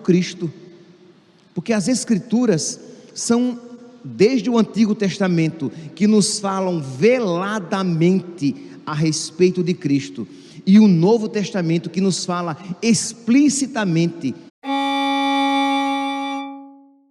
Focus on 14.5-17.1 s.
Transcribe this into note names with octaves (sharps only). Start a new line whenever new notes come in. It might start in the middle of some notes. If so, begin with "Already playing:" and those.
C#4 D6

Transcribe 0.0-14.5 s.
Cristo. Porque as Escrituras são, desde o Antigo Testamento, que nos falam veladamente a respeito de Cristo, e o Novo Testamento que nos fala explicitamente